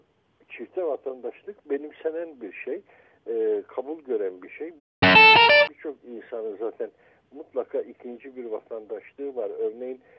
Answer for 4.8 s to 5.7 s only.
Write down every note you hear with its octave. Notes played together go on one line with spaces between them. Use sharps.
F#2
A4
A#4
D5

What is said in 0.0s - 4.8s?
çifte vatandaşlık benimsenen bir şey. E, kabul gören bir şey.